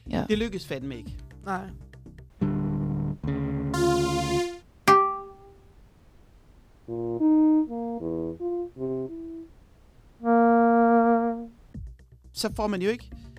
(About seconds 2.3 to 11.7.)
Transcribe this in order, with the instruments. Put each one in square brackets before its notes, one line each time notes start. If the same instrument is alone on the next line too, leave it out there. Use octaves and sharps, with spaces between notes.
[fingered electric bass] D1 D3 G3
D2 C#3
[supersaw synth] F4
[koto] G4
[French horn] A#2
D#4
A#3
E2
F4
C3
E4
[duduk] A#3